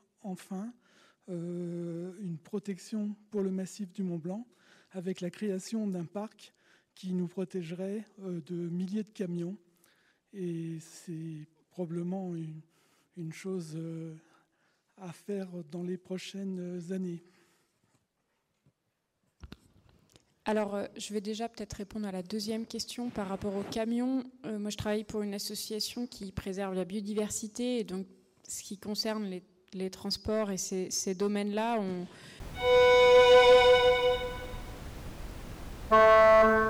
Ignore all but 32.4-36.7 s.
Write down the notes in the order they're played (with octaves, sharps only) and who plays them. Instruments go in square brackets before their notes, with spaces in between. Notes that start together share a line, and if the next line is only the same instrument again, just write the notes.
[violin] B4 F#5
[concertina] A3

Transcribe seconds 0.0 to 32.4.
enfin une protection pour le massif du Mont Blanc avec la création d'un parc qui nous protégerait de milliers de camions. Et c'est probablement une chose à faire dans les prochaines années. Alors, euh, je vais déjà peut-être répondre à la deuxième question par rapport aux camions. Euh, moi, je travaille pour une association qui préserve la biodiversité. Et donc, ce qui concerne les, transports et ces, domaines-là,